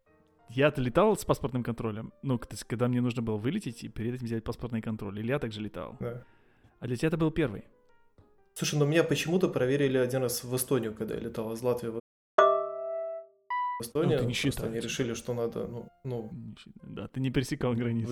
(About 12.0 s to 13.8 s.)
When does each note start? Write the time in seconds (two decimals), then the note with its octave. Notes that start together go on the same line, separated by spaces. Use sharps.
12.38 G4 D#5 E5 D6
13.50 B5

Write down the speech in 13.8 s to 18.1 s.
Эстонию. Ну, ты не Просто они решили, что надо, ну... ну да, ты не пересекал границу.